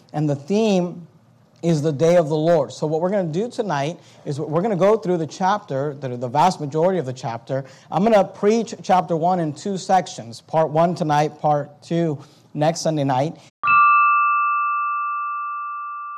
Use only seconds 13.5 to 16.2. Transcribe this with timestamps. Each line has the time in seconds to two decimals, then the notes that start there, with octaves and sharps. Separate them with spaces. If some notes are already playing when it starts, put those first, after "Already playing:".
13.63 D6 F6 E7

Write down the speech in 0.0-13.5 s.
and the theme is the day of the Lord. So, what we're going to do tonight is we're going to go through the chapter, the, vast majority of the chapter. I'm going to preach chapter one in two sections part one tonight, part two next Sunday night.